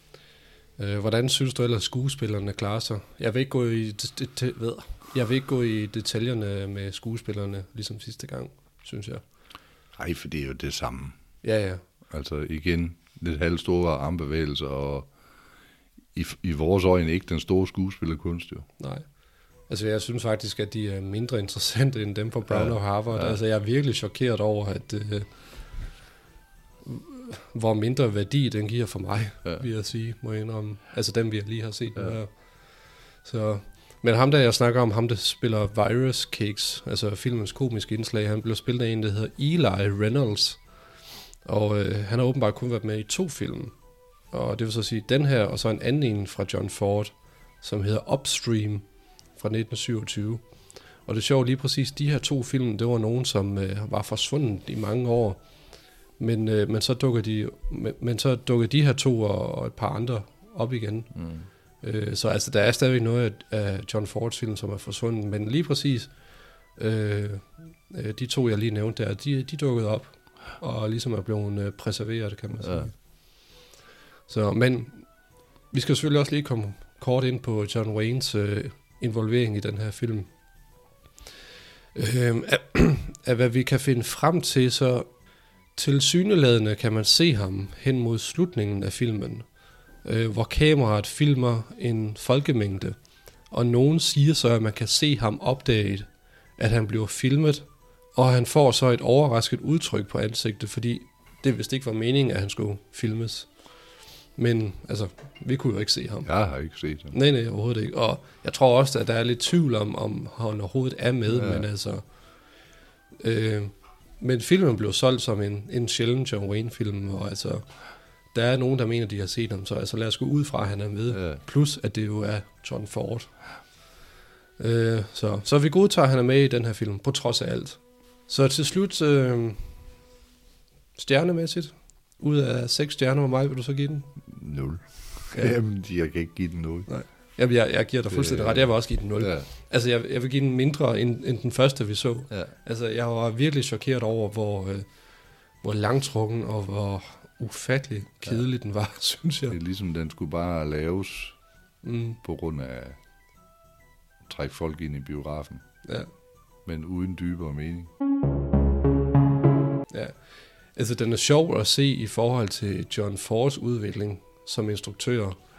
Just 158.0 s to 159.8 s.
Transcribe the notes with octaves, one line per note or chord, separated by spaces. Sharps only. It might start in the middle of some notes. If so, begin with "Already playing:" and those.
Already playing: C#4
C#2
C#2
C#3
C#3
C#3 E4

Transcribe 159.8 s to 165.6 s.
ja. Altså, den er sjov at se i forhold til John Fords udvikling som instruktør.